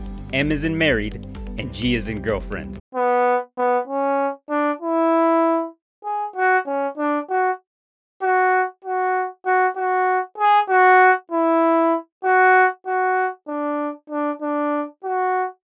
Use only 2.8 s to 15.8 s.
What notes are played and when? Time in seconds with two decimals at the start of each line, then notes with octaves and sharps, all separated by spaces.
2.95 B3
3.58 B3
3.88 C#4
4.50 D4
4.81 E4
6.04 G#4
6.36 F#4
6.66 C#4
6.98 D4
7.29 F#4
8.22 F#4
8.84 F#4
9.46 F#4
9.77 F#4
10.38 G#4
10.69 F#4
11.32 E4
12.24 F#4
12.86 F#4
13.48 D4
14.10 D4
14.42 D4
15.04 F#4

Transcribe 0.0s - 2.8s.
M is in married, and G is in girlfriend.